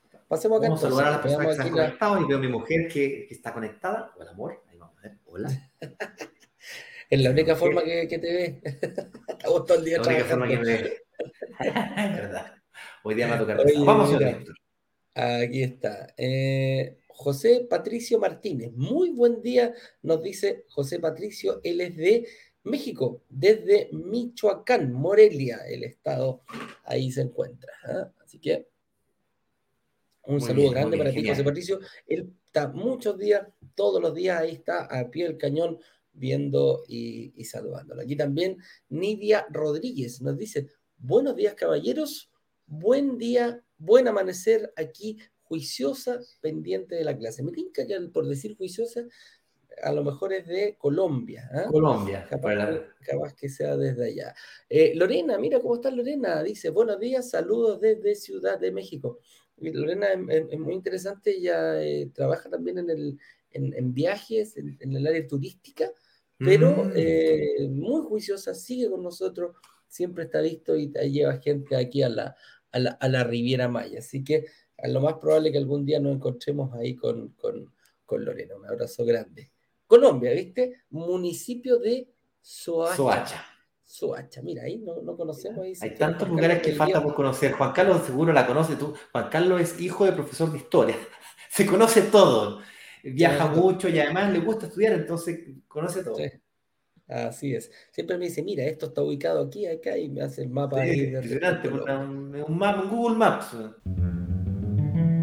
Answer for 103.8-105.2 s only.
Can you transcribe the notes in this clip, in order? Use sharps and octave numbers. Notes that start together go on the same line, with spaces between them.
F#2
F2
F2
F#2
G2
G#2
D3
E3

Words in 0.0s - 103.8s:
Pasemos acá. Vamos a saludar a las personas que están conectadas y veo a mi mujer que, que, está conectada. Hola, amor. Ahí vamos a ver. Hola. es la única forma que, que, te ve. Está todo el día La única forma que me ve. es verdad. Hoy día me va a tocar. Oye, vamos, señor Aquí está. Eh, José Patricio Martínez. Muy buen día, nos dice José Patricio. Él es de México, desde Michoacán, Morelia, el estado ahí se encuentra. ¿eh? Así que un muy saludo bien, grande para ti, José Patricio. Él está muchos días, todos los días, ahí está a pie del cañón, viendo y, y saludándolo. Aquí también Nidia Rodríguez nos dice, buenos días caballeros, buen día, buen amanecer aquí, juiciosa, pendiente de la clase. Me tinca que por decir juiciosa, a lo mejor es de Colombia. ¿eh? Colombia. Capaz, que sea desde allá. Eh, Lorena, mira cómo está Lorena. Dice, buenos días, saludos desde Ciudad de México. Lorena es, es muy interesante, ella eh, trabaja también en, el, en, en viajes, en, en, el área turística, pero mm. muy juiciosa, sigue con nosotros, siempre está listo y lleva gente aquí a la, a la, a la Riviera Maya. Así que a lo más probable que algún día nos encontremos ahí con, con, con Lorena. Un abrazo grande. Colombia, ¿viste? Municipio de Soacha. Soacha. Soacha, mira, ahí no, no conocemos. Ahí Hay tantos lugares que falta por conocer. Juan Carlos seguro la conoce tú. Juan Carlos es hijo de profesor de historia. Se conoce todo. Viaja sí, mucho y además le gusta estudiar, entonces conoce todo. Sí. Así es. Siempre me dice, mira, esto está ubicado aquí, acá, y me hace el mapa. Sí, ahí impresionante, un, un, mapa, un Google Maps.